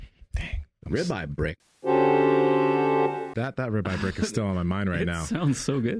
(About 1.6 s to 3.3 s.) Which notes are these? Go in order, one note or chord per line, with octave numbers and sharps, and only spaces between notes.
D3 C#4 F#4 G4 A4 C5